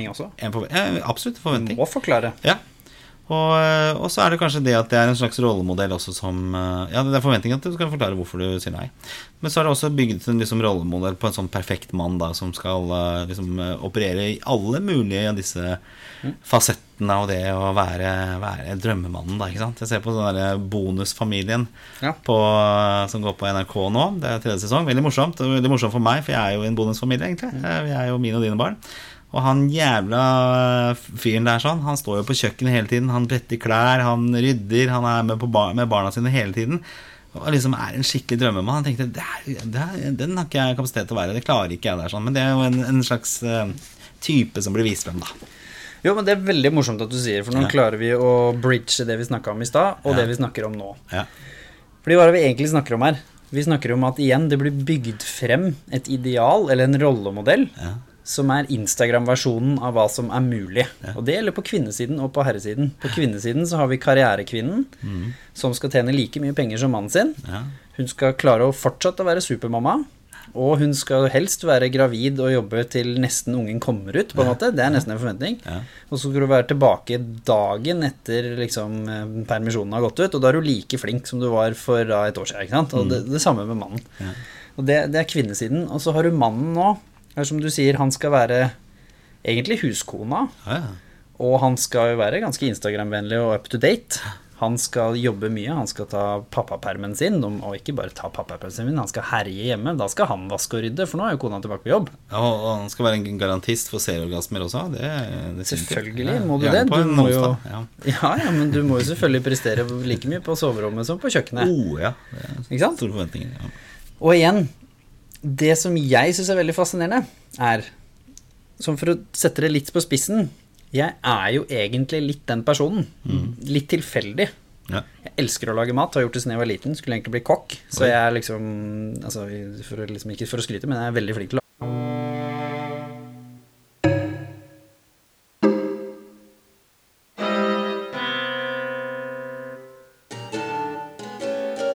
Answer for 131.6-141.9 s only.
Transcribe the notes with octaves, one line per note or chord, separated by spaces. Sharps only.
B2 D3
G#2 C#3 D#4 C#5 G#6 D#7
G#3 D#4 G4 C5
G3 G#3 E4 C5 D#5 E6
C3 B3
A#2 G3 A#5
G2 D#3 D4 A4 A5
G#3 B3
A3 B3 C#4 G4
A#4 C#5 D5 G5